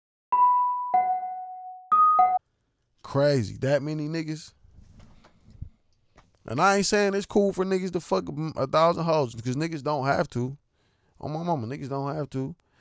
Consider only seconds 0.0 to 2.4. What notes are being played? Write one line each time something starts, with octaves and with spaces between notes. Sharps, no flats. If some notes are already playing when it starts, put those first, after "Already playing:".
B5
F#5
D#6
F#5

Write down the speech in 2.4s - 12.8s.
Crazy. That many niggas. And I ain't saying it's cool for niggas to fuck a thousand hoes because niggas don't have to. On my mama, niggas don't have to.